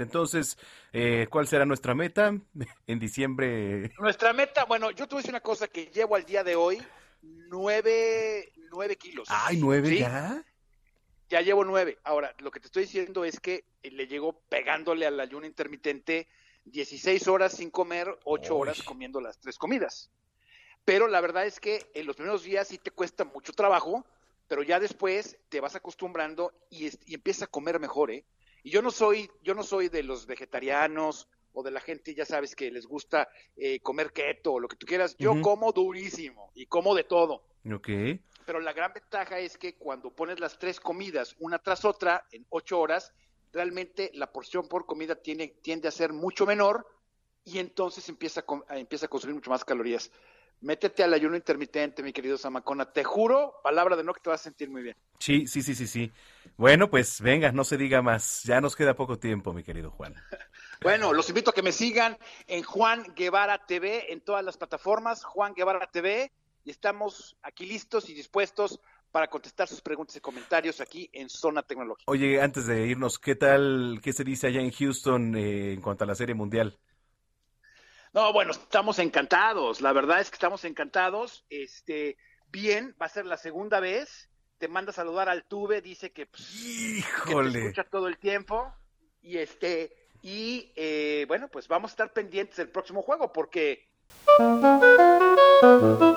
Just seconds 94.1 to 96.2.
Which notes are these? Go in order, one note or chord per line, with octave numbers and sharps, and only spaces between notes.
D5
A#3
C#4
B4
F4
F#4
C#5
B3
A2
E4